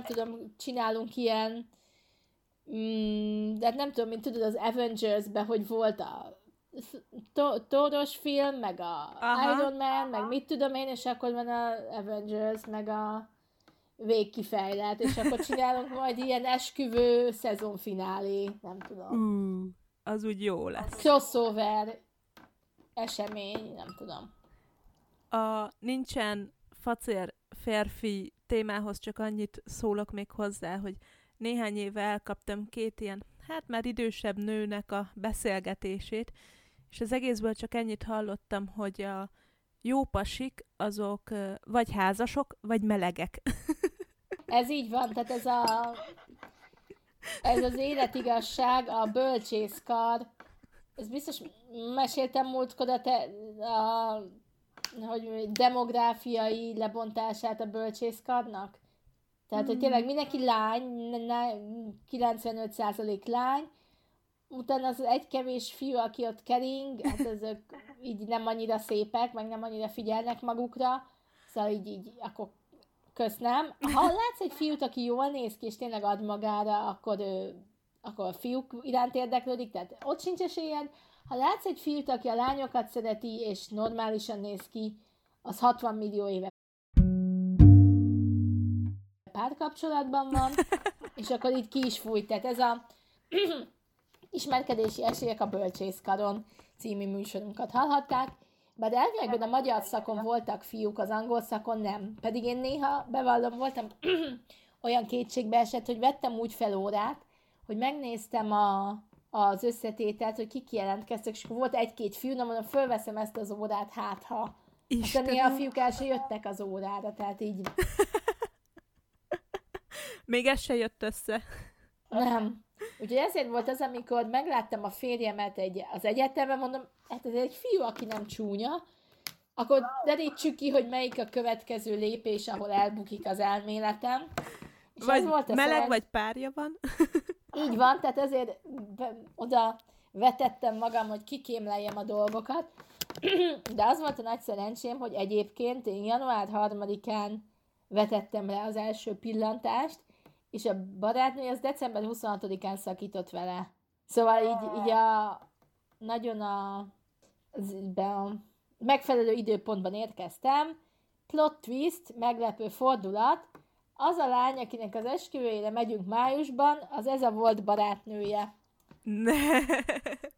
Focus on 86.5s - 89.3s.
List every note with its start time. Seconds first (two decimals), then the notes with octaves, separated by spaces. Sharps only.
86.97 F#3
87.59 G2 A#3